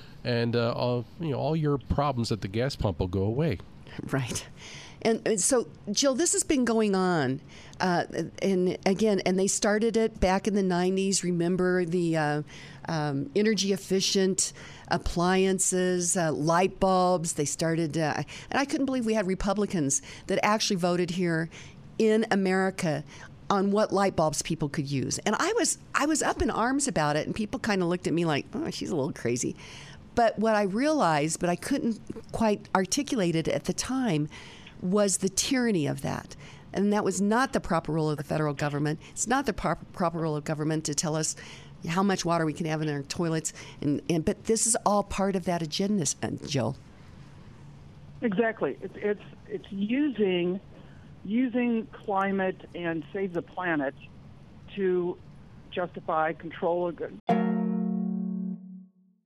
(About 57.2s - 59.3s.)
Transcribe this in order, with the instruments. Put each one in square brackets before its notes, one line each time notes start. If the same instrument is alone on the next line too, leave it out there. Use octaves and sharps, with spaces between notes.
[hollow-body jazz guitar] F#3 A3 A#4 F5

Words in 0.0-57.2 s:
and uh, all you know, all your problems at the gas pump will go away. Right. And, and so, Jill, this has been going on, uh, and again, and they started it back in the '90s. Remember the uh, um, energy efficient appliances, uh, light bulbs. They started, uh, and I couldn't believe we had Republicans that actually voted here in America on what light bulbs people could use. And I was I was up in arms about it, and people kind of looked at me like, "Oh, she's a little crazy." But what I realized, but I couldn't quite articulate it at the time, was the tyranny of that. And that was not the proper role of the federal government. It's not the proper, proper role of government to tell us how much water we can have in our toilets. And, and but this is all part of that agenda, uh, Jill. Exactly. It's it's it's using using climate and save the planet to justify control